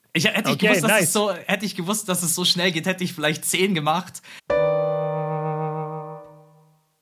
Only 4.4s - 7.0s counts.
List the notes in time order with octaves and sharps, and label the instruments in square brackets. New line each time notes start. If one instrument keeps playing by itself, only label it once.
[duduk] D#3 [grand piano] B4 D5